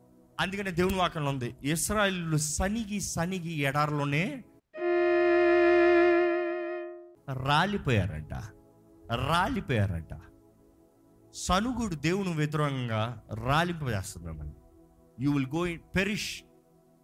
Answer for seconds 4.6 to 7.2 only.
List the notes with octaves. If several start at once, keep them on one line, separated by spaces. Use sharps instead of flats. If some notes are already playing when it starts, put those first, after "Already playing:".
F4 D#5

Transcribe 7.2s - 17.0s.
రాలిపోయారంట. రాలిపోయారట. సనుగుడు దేవుని వ్యతిరేకంగా రాలిపోయేస్తుంది you will go in perish